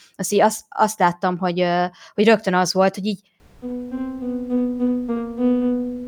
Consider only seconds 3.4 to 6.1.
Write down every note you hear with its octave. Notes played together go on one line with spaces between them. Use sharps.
B3
C4
B3
B3
B3
A#3
B3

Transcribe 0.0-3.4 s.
azt, így azt, azt láttam, hogy, hogy rögtön az volt, hogy így